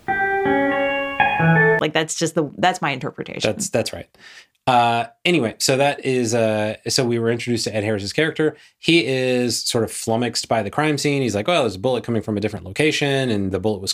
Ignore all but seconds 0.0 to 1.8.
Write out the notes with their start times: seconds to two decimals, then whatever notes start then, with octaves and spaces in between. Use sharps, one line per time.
0.08 G4
0.45 C#4
0.72 C#5
1.20 G#5
1.39 E3
1.55 A4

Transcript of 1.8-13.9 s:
Like that's just the that's my interpretation. That's that's right. Uh, anyway, so that is uh, so we were introduced to Ed Harris's character. He is sort of flummoxed by the crime scene. He's like, "Well, there's a bullet coming from a different location, and the bullet was